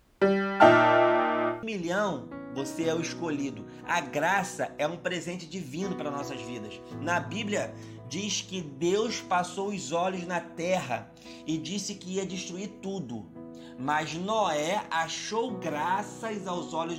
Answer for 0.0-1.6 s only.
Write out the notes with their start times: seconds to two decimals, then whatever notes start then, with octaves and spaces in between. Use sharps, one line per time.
0.22 G3
0.60 A#2 D#4 E5 G5 A5 F6